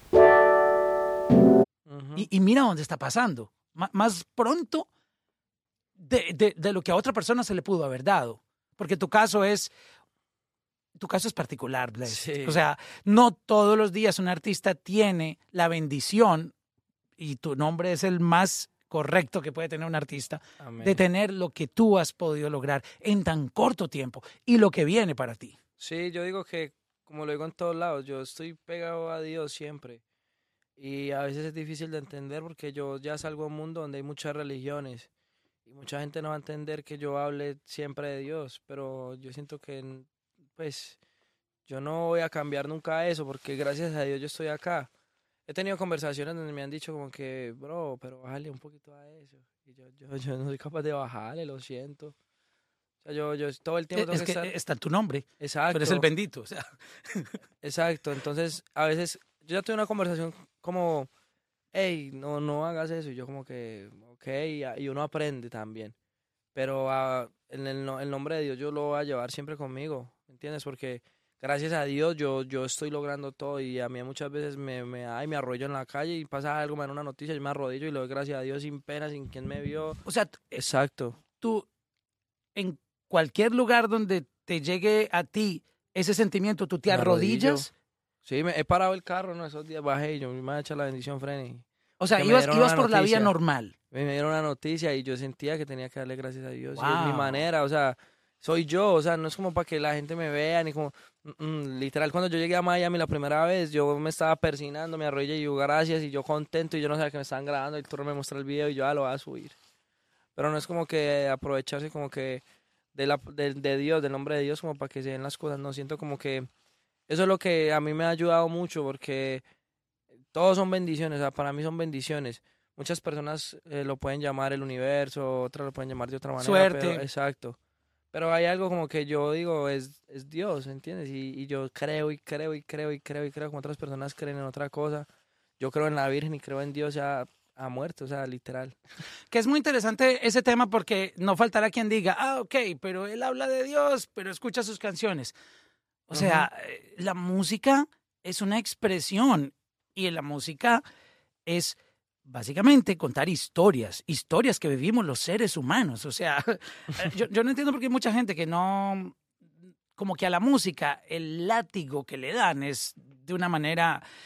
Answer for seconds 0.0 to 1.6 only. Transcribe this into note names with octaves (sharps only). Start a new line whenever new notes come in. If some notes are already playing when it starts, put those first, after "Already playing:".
F#4 A4 D5 E5
C3 F#3 A3 B3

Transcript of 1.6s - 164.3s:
Y, y mira dónde está pasando. Más pronto de, de- de lo que a otra persona se le pudo haber dado. Porque tu caso es. Tu caso es particular. Sí. O sea, no todos los días un artista tiene la bendición, y tu nombre es el más correcto que puede tener un artista, Amén. de tener lo que tú has podido lograr en tan corto tiempo y lo que viene para ti. Sí, yo digo que, como lo digo en todos lados, yo estoy pegado a Dios siempre. Y a veces es difícil de entender porque yo ya salgo a un mundo donde hay muchas religiones. Y mucha gente no va a entender que yo hable siempre de Dios. Pero yo siento que, pues, yo no voy a cambiar nunca eso porque gracias a Dios yo estoy acá. He tenido conversaciones donde me han dicho como que, bro, pero bájale un poquito a eso. Y yo, yo, yo no soy capaz de bajarle, lo siento. O sea, yo, yo todo el tiempo tengo Es que que estar... está en tu nombre, Exacto. tú eres el bendito. O sea, Exacto, entonces a veces yo ya tuve una conversación como, hey, no, no hagas eso, y yo como que, ok, y, uno aprende también, pero ah, en el, el nombre de Dios yo lo voy a llevar siempre conmigo, ¿entiendes? Porque gracias a Dios yo, yo estoy logrando todo y a mí muchas veces me, me, ay, me arroyo en la calle y pasa algo, me dan una noticia, yo me arrodillo y le doy gracias a Dios sin pena, sin quien me vio. o sea, Exacto. tú en cualquier lugar donde te llegue a ti ese sentimiento, tú te Me arrodillo. arrodillas. Sí, me he parado el carro, ¿no? Esos días bajé y yo me a echar la bendición, frene. O sea, ibas, ibas por la vía normal. me dieron una noticia y yo sentía que tenía que darle gracias a Dios. Y es mi Wow. manera, o sea, soy yo, o sea, no es como para que la gente me vea, ni como, mm, mm, literal, cuando yo llegué a Miami la primera vez, yo me estaba persinando, me arrodillé y yo, gracias, y yo contento, y yo no sabía que me estaban grabando, y el turno me mostró el video y yo, ah, lo voy a subir. Pero no es como que aprovecharse como que de, la, de, de Dios, del nombre de Dios, como para que se den las cosas, no, siento como que eso es lo que a mí me ha ayudado mucho, porque todos son bendiciones, o sea, para mí son bendiciones. Muchas personas eh, lo pueden llamar el universo, otras lo pueden llamar de otra manera. Suerte. pero- exacto. Pero hay algo como que yo digo, es, es Dios, ¿entiendes? Y, y yo creo y creo y creo y creo y creo, como otras personas creen en otra cosa. Yo creo en la Virgen y creo en Dios ya a muerte, o sea, literal. Que es muy interesante ese tema porque no faltará quien diga, ah, ok, pero él habla de Dios, pero escucha sus canciones. O sea, eh, la música es una expresión y la música es básicamente contar historias, historias que vivimos los seres humanos. O sea, yo, yo no entiendo por qué hay mucha gente que no, como que a la música el látigo que le dan es de una manera,